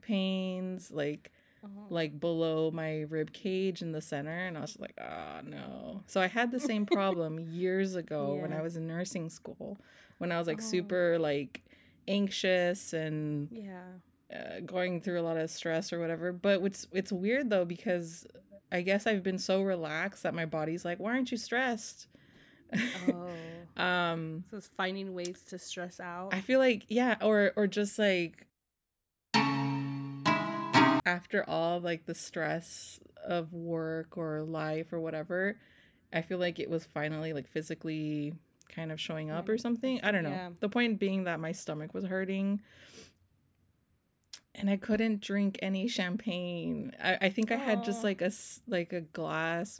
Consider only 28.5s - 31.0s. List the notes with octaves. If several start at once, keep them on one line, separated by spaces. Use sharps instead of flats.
C#3 A4 A5 A#5
G#3 E4
C3 C4 C#4 D#4 G#4 F5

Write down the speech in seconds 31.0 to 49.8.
after all like the stress of work or life or whatever, I feel like it was finally like physically kind of showing up or something. I don't know. Yeah. The point being that my stomach was hurting and I couldn't drink any champagne. I, I think I had just like a like a glass